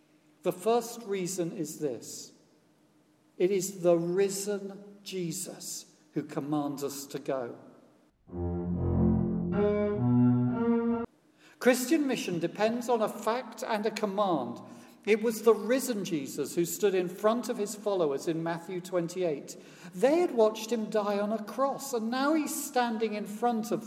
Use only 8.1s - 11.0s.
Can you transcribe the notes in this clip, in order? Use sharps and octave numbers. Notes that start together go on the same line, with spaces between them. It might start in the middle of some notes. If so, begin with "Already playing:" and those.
F2
F1
G#3
B2
A#3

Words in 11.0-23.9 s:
Christian mission depends on a fact and a command. It was the risen Jesus who stood in front of his followers in Matthew 28. They had watched him die on a cross, and now he's standing in front of